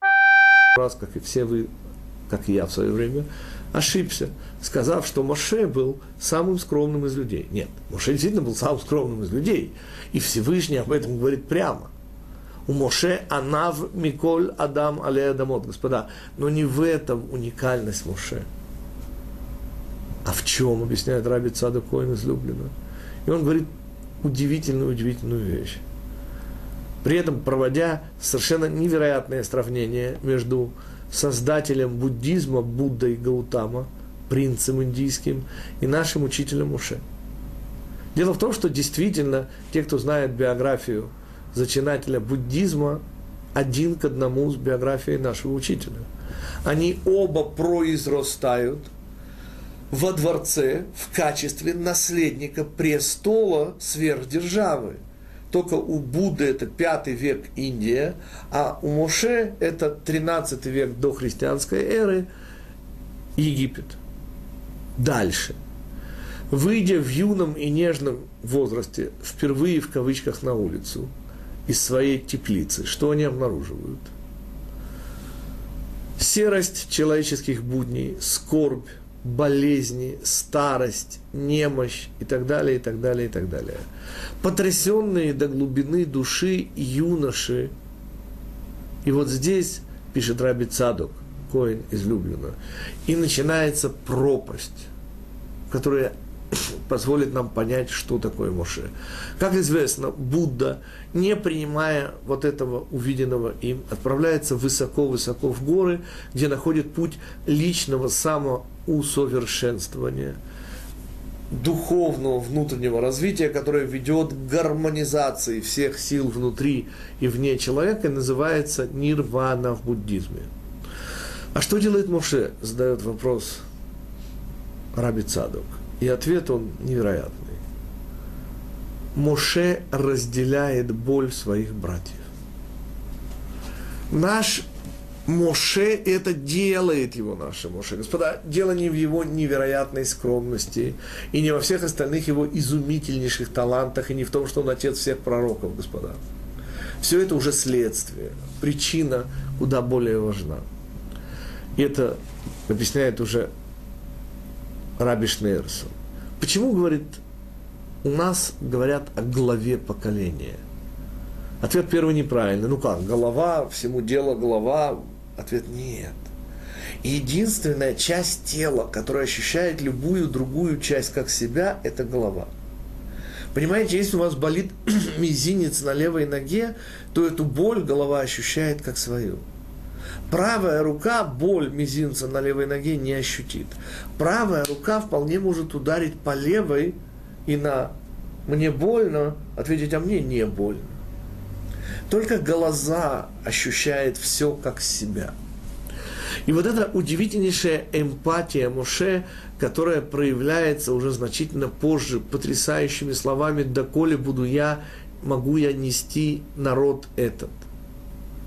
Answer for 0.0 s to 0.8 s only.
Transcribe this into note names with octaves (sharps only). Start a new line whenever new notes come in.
G5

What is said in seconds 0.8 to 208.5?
раз, как и все вы, как и я в свое время, ошибся, сказав, что Моше был самым скромным из людей. Нет, Моше действительно был самым скромным из людей. И Всевышний об этом говорит прямо. У Моше Анав Миколь Адам Але Адамот, господа. Но не в этом уникальность Моше. А в чем, объясняет Раби Цада Коин излюбленно. И он говорит удивительную-удивительную вещь. При этом проводя совершенно невероятное сравнение между создателем буддизма Буддой Гаутама, принцем индийским, и нашим учителем Муше. Дело в том, что действительно те, кто знает биографию зачинателя буддизма, один к одному с биографией нашего учителя. Они оба произрастают во дворце в качестве наследника престола сверхдержавы. Только у Будды это пятый век Индия, а у Моше это 13 век до христианской эры Египет. Дальше. Выйдя в юном и нежном возрасте, впервые в кавычках на улицу, из своей теплицы, что они обнаруживают? Серость человеческих будней, скорбь, болезни, старость, немощь и так далее, и так далее, и так далее. Потрясенные до глубины души юноши. И вот здесь, пишет Раби Цадок, Коин излюбленно, и начинается пропасть, которая позволит нам понять, что такое Моше. Как известно, Будда, не принимая вот этого увиденного им, отправляется высоко-высоко в горы, где находит путь личного самоусовершенствования, духовного внутреннего развития, которое ведет к гармонизации всех сил внутри и вне человека, и называется нирвана в буддизме. А что делает Моше? Задает вопрос Раби Цадок. И ответ он невероятный. Моше разделяет боль своих братьев. Наш Моше это делает его наше Моше. Господа, дело не в его невероятной скромности и не во всех остальных его изумительнейших талантах и не в том, что он отец всех пророков, господа. Все это уже следствие. Причина куда более важна. И это объясняет уже Раби Шнейрсон. Почему, говорит, у нас говорят о главе поколения? Ответ первый неправильный. Ну как, голова, всему дело голова? Ответ нет. Единственная часть тела, которая ощущает любую другую часть как себя, это голова. Понимаете, если у вас болит мизинец на левой ноге, то эту боль голова ощущает как свою. Правая рука боль мизинца на левой ноге не ощутит. Правая рука вполне может ударить по левой и на «мне больно» ответить «а мне не больно». Только глаза ощущает все как себя. И вот эта удивительнейшая эмпатия Моше, которая проявляется уже значительно позже потрясающими словами «доколе буду я, могу я нести народ этот».